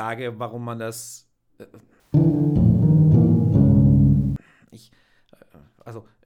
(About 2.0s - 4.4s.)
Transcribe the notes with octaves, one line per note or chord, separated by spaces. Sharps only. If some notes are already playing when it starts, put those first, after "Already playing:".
D3 E3
D3
A#1 F2 A2
G2 D#3
G#2 B2 E3 A#3
B1 G2 C#3 G#3